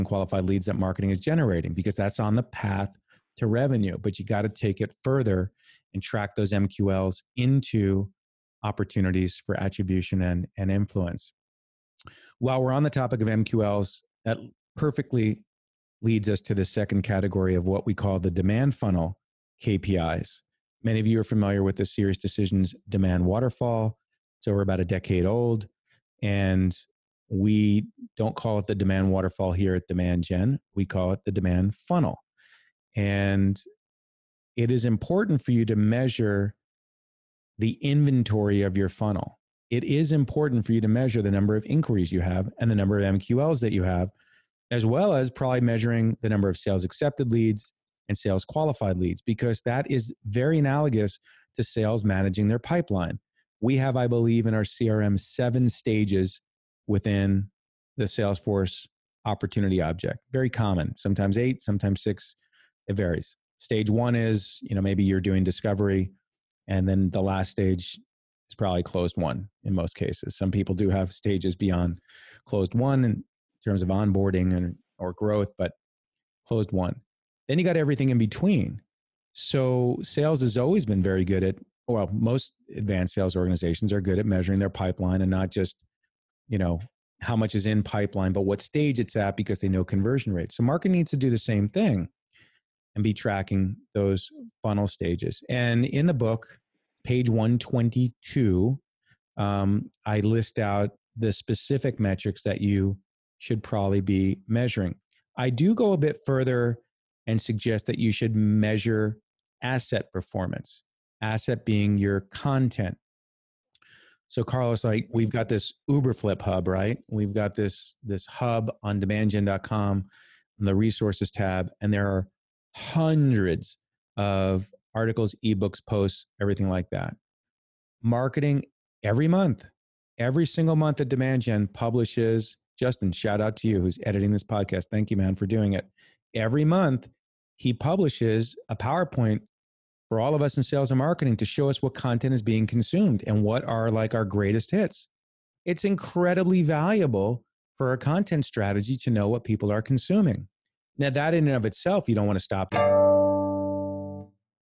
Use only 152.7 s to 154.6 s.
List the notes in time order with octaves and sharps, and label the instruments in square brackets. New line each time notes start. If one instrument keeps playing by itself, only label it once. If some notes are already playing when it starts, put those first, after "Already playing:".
[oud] G2 D3 F5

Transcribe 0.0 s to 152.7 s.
qualified leads that marketing is generating because that's on the path to revenue. But you got to take it further and track those MQLs into opportunities for attribution and, and influence. While we're on the topic of MQLs, that perfectly leads us to the second category of what we call the demand funnel KPIs. Many of you are familiar with the Sirius Decisions demand waterfall. It's over about a decade old. And we don't call it the demand waterfall here at Demand Gen. We call it the demand funnel. And it is important for you to measure the inventory of your funnel. It is important for you to measure the number of inquiries you have and the number of MQLs that you have, as well as probably measuring the number of sales accepted leads and sales qualified leads, because that is very analogous to sales managing their pipeline. We have, I believe, in our CRM seven stages within the Salesforce opportunity object. Very common, sometimes eight, sometimes six, it varies. Stage one is, you know, maybe you're doing discovery, and then the last stage is probably closed won in most cases. Some people do have stages beyond closed won in terms of onboarding and or growth, but closed won. Then you got everything in between. So sales has always been very good at well, most advanced sales organizations are good at measuring their pipeline and not just, you know, how much is in pipeline, but what stage it's at because they know conversion rate So marketing needs to do the same thing and be tracking those funnel stages. And in the book, page 122, um, I list out the specific metrics that you should probably be measuring. I do go a bit further and suggest that you should measure asset performance, asset being your content. So Carlos, like we've got this Uberflip hub, right? We've got this this hub on demandgen.com on the resources tab, and there are hundreds of articles, ebooks, posts, everything like that. Marketing every month, every single month that DemandGen publishes. Justin, shout out to you who's editing this podcast. Thank you, man, for doing it. Every month, he publishes a PowerPoint for all of us in sales and marketing to show us what content is being consumed and what are like our greatest hits. It's incredibly valuable for a content strategy to know what people are consuming. Now, that in and of itself, you don't want to stop